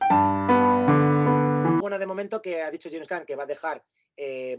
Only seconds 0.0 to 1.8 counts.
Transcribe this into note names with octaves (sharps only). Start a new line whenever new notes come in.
G5
G2 A5
B3
D3
B3
E3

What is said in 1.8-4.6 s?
bueno de momento que ha dicho James Gunn que va a dejar eh,